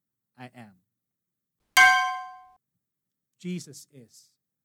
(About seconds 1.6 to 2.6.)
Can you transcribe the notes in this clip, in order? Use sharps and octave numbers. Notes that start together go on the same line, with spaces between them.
F#5 C6 G6 C7 C#7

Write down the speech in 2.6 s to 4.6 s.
Jesus is